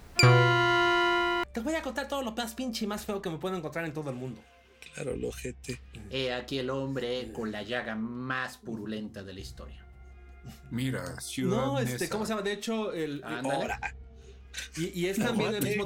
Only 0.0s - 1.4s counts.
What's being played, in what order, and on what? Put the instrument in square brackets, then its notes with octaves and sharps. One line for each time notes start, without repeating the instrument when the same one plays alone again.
[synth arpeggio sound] B2 D7 [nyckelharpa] F4 B5